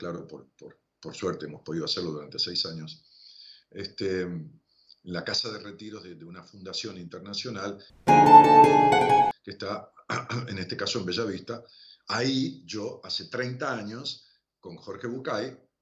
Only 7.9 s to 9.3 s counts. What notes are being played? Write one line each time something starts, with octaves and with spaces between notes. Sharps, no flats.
D3 F3 A#3 D#4 G#4 G#5
A4 A5
A4 A5
G#4 G#5
F#5
G5
G#5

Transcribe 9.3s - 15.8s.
que está, en este caso en Bellavista. Ahí yo, hace 30 años, con Jorge Bucay,